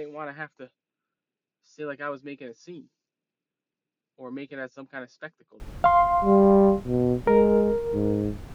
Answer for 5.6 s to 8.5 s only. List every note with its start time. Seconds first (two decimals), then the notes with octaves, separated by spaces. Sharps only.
5.84 F5 C6
6.25 G3
6.87 B2
7.27 G#3 A#4
7.93 G#2